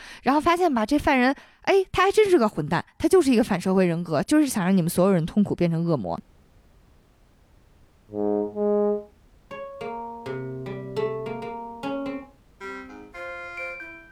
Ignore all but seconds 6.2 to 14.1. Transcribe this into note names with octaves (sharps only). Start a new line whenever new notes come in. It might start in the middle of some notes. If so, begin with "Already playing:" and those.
G#2
G#3
C#5
A#3
C3
G3
A3
A#3
A#3
C#4
C4
G3 C4
G#2
F4 C5
C5 D7
E4 G6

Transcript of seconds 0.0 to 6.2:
然后发现吧，这犯人哎，他还真是个混蛋，他就是一个反社会人格，就是想让你们所有人痛苦变成恶魔。